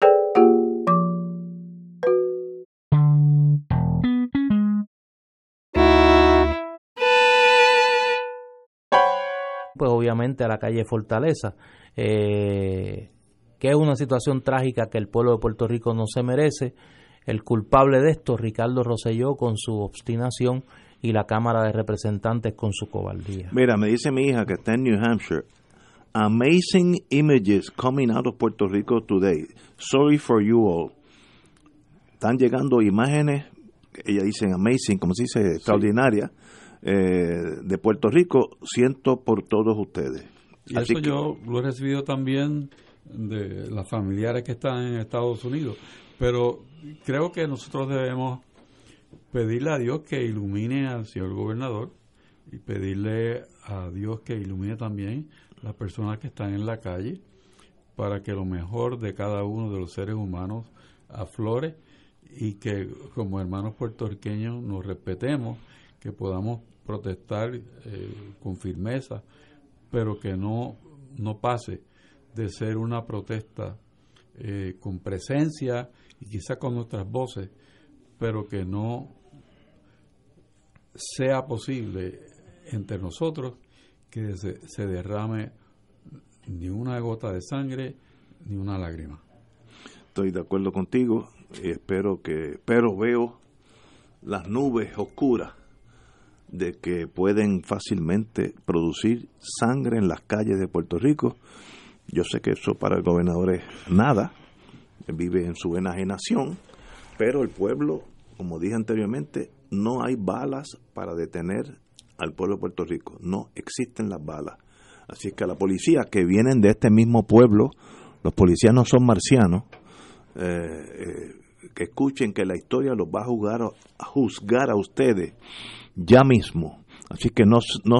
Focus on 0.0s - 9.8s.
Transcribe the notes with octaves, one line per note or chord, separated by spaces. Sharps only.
G#4 A4 B4 C5 D5 G5
A#3 F4 G4 G#4 F#5
F3 D6
F#4 B4
D3
E1
B3
C#4
G#3
D2 D#4 E4 F#4
B4 A5
C5 C#5 F#5 G5 B5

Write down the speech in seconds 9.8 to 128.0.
pues obviamente, a la calle Fortaleza. Eh, que es una situación trágica que el pueblo de Puerto Rico no se merece. El culpable de esto, Ricardo Rosselló, con su obstinación y la Cámara de Representantes con su cobardía. Mira, me dice mi hija que está en New Hampshire. Amazing images coming out of Puerto Rico today. Sorry for you all. Están llegando imágenes, ella dice amazing, como se dice, extraordinaria, eh, de Puerto Rico. Siento por todos ustedes. Y eso yo lo he recibido también de las familiares que están en Estados Unidos. Pero creo que nosotros debemos pedirle a Dios que ilumine al señor gobernador y pedirle a Dios que ilumine también las personas que están en la calle para que lo mejor de cada uno de los seres humanos aflore y que como hermanos puertorriqueños nos respetemos, que podamos protestar eh, con firmeza, pero que no, no pase de ser una protesta eh, con presencia y quizá con nuestras voces, pero que no sea posible entre nosotros que se, se derrame ni una gota de sangre ni una lágrima. Estoy de acuerdo contigo y espero que, pero veo las nubes oscuras de que pueden fácilmente producir sangre en las calles de Puerto Rico yo sé que eso para el gobernador es nada, vive en su enajenación, pero el pueblo, como dije anteriormente, no hay balas para detener al pueblo de Puerto Rico, no existen las balas. Así que a la policía que vienen de este mismo pueblo, los policías no son marcianos, eh, eh, que escuchen que la historia los va a, juzgar a ustedes ya mismo. Así que no, no